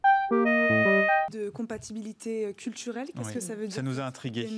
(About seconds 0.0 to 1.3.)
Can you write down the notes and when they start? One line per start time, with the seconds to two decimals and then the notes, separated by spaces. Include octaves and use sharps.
0.04 G5
0.31 A#3 G4
0.45 D#5
0.69 A2
0.85 G3
1.08 G5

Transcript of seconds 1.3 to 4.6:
de compatibilité culturelle. Qu'est-ce que ça veut dire Ça nous a intrigués.